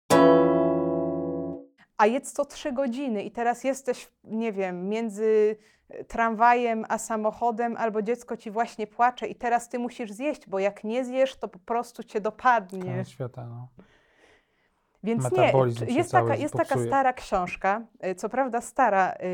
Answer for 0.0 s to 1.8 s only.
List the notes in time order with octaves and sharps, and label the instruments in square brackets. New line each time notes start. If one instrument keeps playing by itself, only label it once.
[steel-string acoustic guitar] F2 E3 C#4 B4 E5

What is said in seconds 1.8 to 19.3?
a jedz to trzy godziny i teraz jesteś, nie wiem, między e, tramwajem a samochodem albo dziecko ci właśnie płacze i teraz ty musisz zjeść, bo jak nie zjesz, to po prostu cię dopadnie. Koniec świata, no. Więc nie, jest taka, jest taka stara książka, y, co prawda stara,